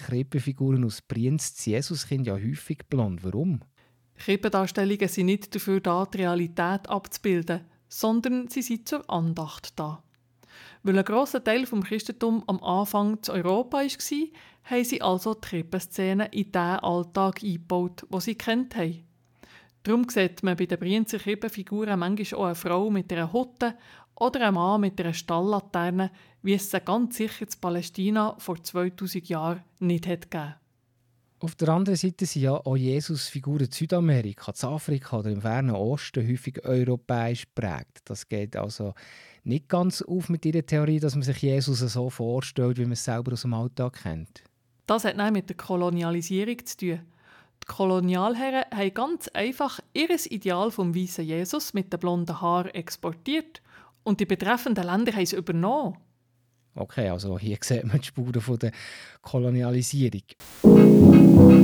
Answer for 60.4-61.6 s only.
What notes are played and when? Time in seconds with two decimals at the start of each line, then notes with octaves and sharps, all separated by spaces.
60.64 D3 F3 G#3 C4 A#4
61.00 C3 E3 G3 A#3 C#4
61.37 C3 E3 G3 B4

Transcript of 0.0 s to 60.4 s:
Krippenfiguren aus Brienz das Jesuskind ja häufig blond. Warum? Krippendarstellungen sind nicht dafür da, die Realität abzubilden, sondern sie sind zur Andacht da. Weil ein grosser Teil vom Christentum am Anfang zu Europa war, haben sie also die Krippenszene in den Alltag eingebaut, den sie kennt haben. Darum sieht man bei den Brienzer Krippenfiguren manchmal auch eine Frau mit einer Hutte oder ein Mann mit einer Stalllaterne, wie es sie ganz sicher zu Palästina vor 2000 Jahren nicht hat gegeben. Auf der anderen Seite sind ja auch Jesus-Figuren in Südamerika, in Afrika oder im fernen Osten häufig europäisch prägt. Das geht also nicht ganz auf mit ihrer Theorie, dass man sich Jesus so vorstellt, wie man es selber aus dem Alltag kennt. Das hat nein mit der Kolonialisierung zu tun. Die Kolonialherren haben ganz einfach ihr Ideal vom weißen Jesus mit den blonden Haaren exportiert und die betreffenden Länder haben es übernommen. Okay, also hier sieht man die Spuren von der Kolonialisierung.